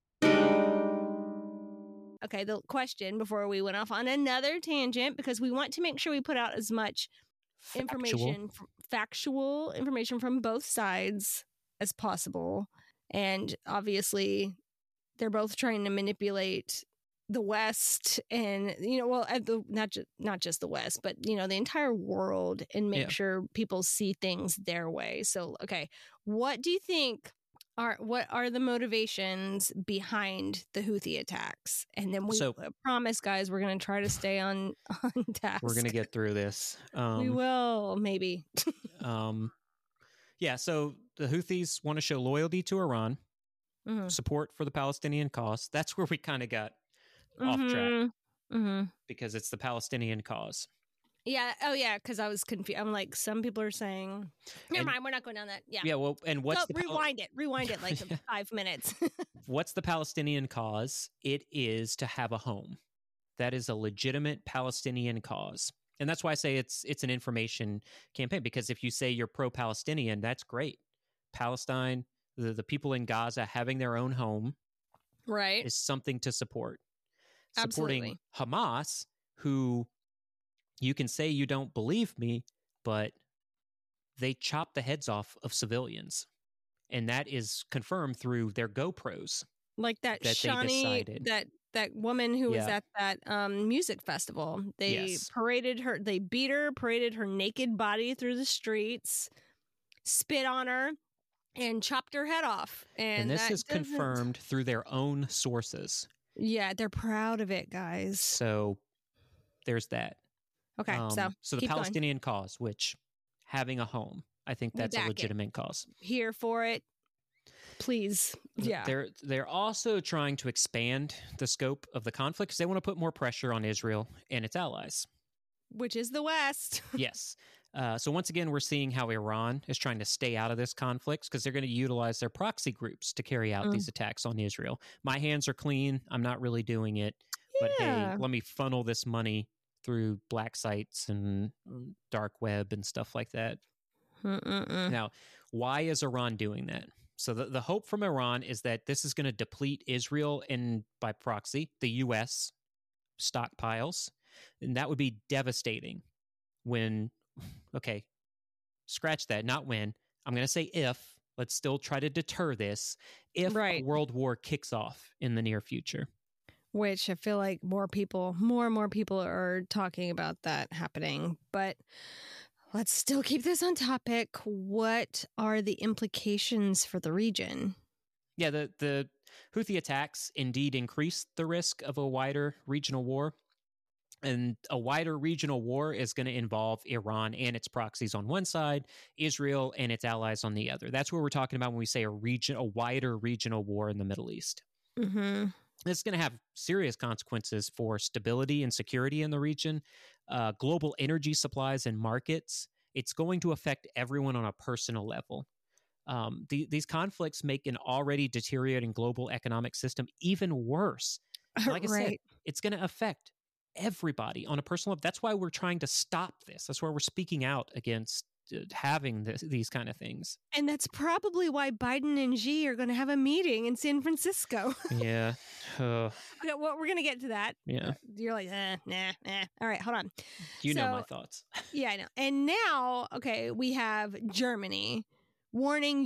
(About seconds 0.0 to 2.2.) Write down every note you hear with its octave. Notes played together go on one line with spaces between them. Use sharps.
G3 G#3 D4 D#4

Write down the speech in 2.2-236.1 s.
okay, the question before we went off on another tangent because we want to make sure we put out as much Factual. information, factual information from both sides as possible. And obviously, they're both trying to manipulate the West and you know, well, the not just not just the West, but you know, the entire world, and make Yeah. sure people see things their way. So, okay, what do you think? Are what are the motivations behind the Houthi attacks? And then we So- promise, guys, we're going to try to stay on on task. We're gonna get through this. Um, we will maybe. Um, yeah. So the Houthis want to show loyalty to Iran, Mhm. support for the Palestinian cause. That's where we kind of got off track hmm because it's the Palestinian cause. Yeah. Oh, yeah. Because I was confused. I'm like, some people are saying, never And- mind. We're not going down that. Yeah. Yeah. Well, and what's Go, the Pal- rewind it. Rewind it like five minutes. what's the Palestinian cause? It is to have a home. That is a legitimate Palestinian cause. And that's why I say it's it's an information campaign because if you say you're pro-Palestinian, that's great. Palestine, the, the people in Gaza having their own home right. is something to support. Supporting Absolutely. Hamas, who you can say you don't believe me, but they chop the heads off of civilians. And that is confirmed through their GoPros. Like that, That Shani, that that woman who was at that um, music festival. They Yes. paraded her, they beat her, paraded her naked body through the streets, spit on her, and chopped her head off. And, And, this is doesn't- confirmed through their own sources. Yeah, they're proud of it, guys. So there's that. Okay, Um, so so the keep going. Palestinian cause, which having a home, I think that's a back it. legitimate cause. here for it. Please. Yeah. They're they're also trying to expand the scope of the conflict because they want to put more pressure on Israel and its allies. Which is the West. yes. Uh, so once again, we're seeing how Iran is trying to stay out of this conflict because they're going to utilize their proxy groups to carry out Mm. these attacks on Israel. My hands are clean. I'm not really doing it, but hey, let me funnel this money through black sites and mm, dark web and stuff like that. Mm-mm-mm. Now, why is Iran doing that? So the, the hope from Iran is that this is going to deplete Israel and by proxy the US stockpiles. And that would be devastating when okay, scratch that, not when. I'm going to say if, let's still try to deter this if Right. world war kicks off in the near future. Which I feel like more people, more and more people are talking about that happening. But let's still keep this on topic. What are the implications for the region? Yeah, the the Houthi attacks indeed increase the risk of a wider regional war. And a wider regional war is going to involve Iran and its proxies on one side, Israel and its allies on the other. That's what we're talking about when we say a region, a wider regional war in the Middle East. Mm-hmm. It's going to have serious consequences for stability and security in the region, uh, global energy supplies and markets. It's going to affect everyone on a personal level. Um, the, these conflicts make an already deteriorating global economic system even worse. Like I said, it's going to affect everybody on a personal level. That's why we're trying to stop this. That's why we're speaking out against having this, these kind of things. And that's probably why Biden and Xi are going to have a meeting in San Francisco. yeah. Uh, Okay, well, we're going to get to that. yeah. You're like, eh, nah, nah. All right, hold on. You know my thoughts. Yeah, I know. And now, okay, we have Germany warning